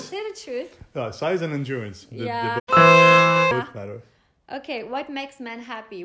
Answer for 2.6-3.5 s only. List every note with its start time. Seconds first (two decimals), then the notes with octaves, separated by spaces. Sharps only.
2.73 E3 C5 E6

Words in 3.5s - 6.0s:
they both matter. Okay, what makes men happy?